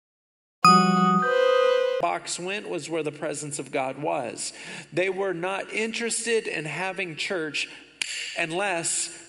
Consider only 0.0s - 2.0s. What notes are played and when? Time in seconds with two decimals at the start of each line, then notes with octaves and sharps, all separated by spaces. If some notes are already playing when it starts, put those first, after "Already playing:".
0.65 F3 G3 F#4 D#6
1.22 B4 C5 G6